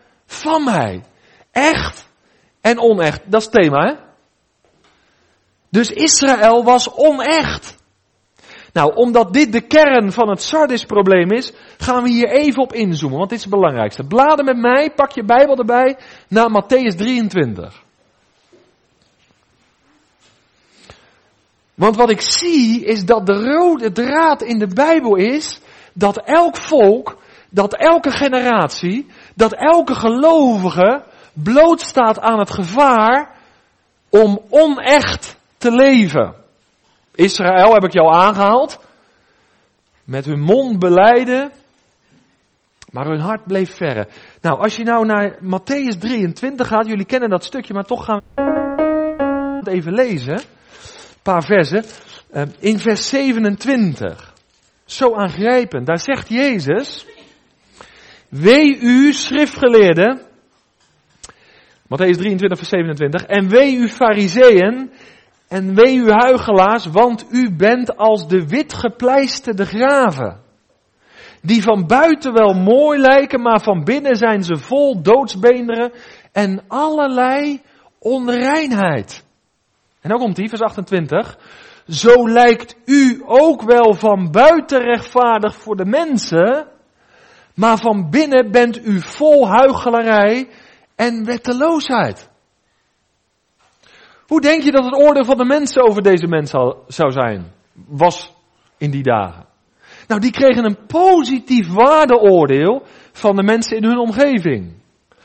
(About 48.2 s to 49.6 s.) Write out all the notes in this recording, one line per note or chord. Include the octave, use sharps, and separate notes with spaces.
C#4
D#4
C#4
D#4
C#4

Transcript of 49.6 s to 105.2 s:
we het even lezen. Een paar versen. Ehm, in vers 27. Zo aangrijpend. Daar zegt Jezus. Wee u, schriftgeleerden. Matthäus 23, vers 27. En wee u, fariseeën. En wee u, huigelaars, want u bent als de wit gepleisterde graven. Die van buiten wel mooi lijken, maar van binnen zijn ze vol doodsbeenderen en allerlei onreinheid. En dan komt die, vers 28. Zo lijkt u ook wel van buiten rechtvaardig voor de mensen, maar van binnen bent u vol huichelarij en wetteloosheid. Hoe denk je dat het oordeel van de mensen over deze mensen zou zijn? Was in die dagen. Nou, die kregen een positief waardeoordeel van de mensen in hun omgeving.